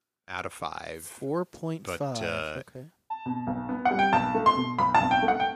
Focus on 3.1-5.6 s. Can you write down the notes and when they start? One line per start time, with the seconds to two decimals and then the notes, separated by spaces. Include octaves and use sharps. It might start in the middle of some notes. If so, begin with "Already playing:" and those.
Already playing: A5
3.26 B2
3.47 B1
3.69 B3
3.85 F#5
3.91 G3
3.99 G5
4.13 B1 A5
4.35 A3
4.46 C6
4.57 B2
4.78 B1 B5
4.95 A5
5.00 B1
5.11 G5
5.22 A3
5.28 F#5
5.40 G5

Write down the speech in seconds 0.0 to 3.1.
out of five. Four point But, uh, okay.